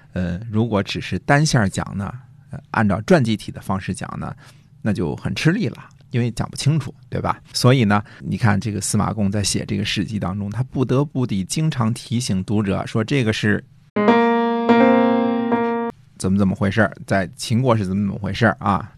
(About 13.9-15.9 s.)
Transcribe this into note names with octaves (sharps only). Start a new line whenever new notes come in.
G#3
A#3
A#3
C4
A#3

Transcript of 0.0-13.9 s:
呃，如果只是单线讲呢，按照传记体的方式讲呢，那就很吃力了，因为讲不清楚，对吧？所以呢，你看这个司马公在写这个史记当中，他不得不得经常提醒读者说，这个是